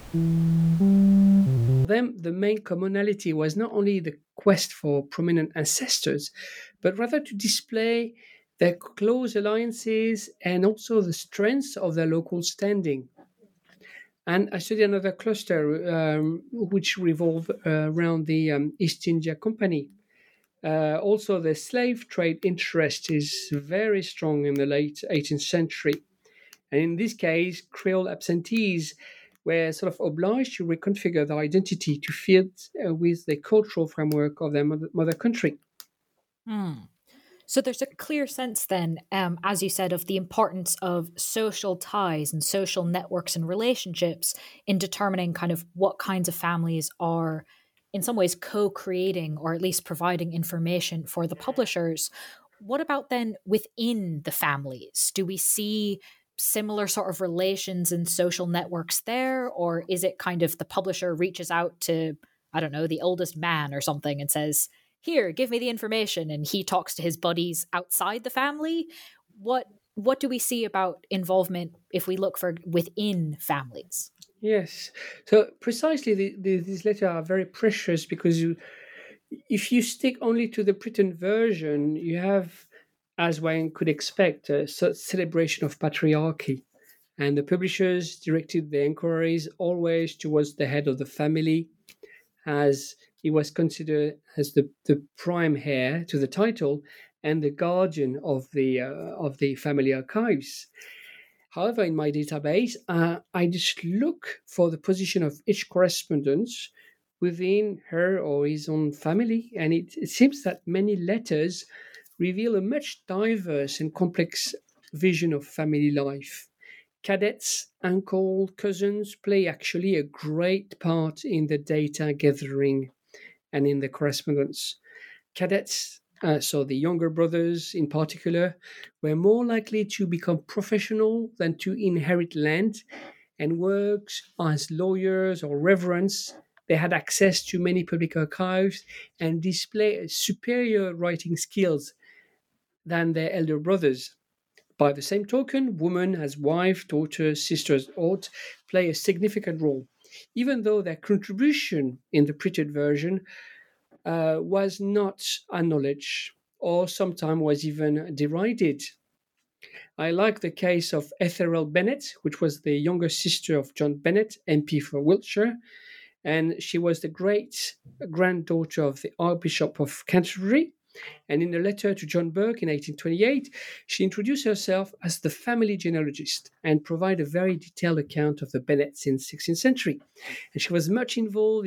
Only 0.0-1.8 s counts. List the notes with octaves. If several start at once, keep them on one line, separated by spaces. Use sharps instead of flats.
E3
G3
C3
A#2
C3